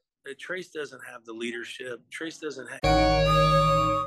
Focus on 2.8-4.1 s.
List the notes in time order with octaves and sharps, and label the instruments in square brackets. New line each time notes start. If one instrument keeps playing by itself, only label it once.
[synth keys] A1 D#3 D7 [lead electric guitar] C#5 [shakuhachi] F#5
[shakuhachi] D#6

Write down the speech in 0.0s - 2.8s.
Trayce doesn't have the leadership. Trayce doesn't have.